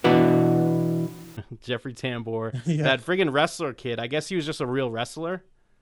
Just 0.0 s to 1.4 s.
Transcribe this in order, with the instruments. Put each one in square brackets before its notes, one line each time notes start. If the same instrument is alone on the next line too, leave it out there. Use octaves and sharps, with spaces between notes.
[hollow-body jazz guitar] B2 E3 D4 F#4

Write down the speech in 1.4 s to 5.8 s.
Jeffrey Tambor, Yeah. that friggin' wrestler kid. I guess he was just a real wrestler.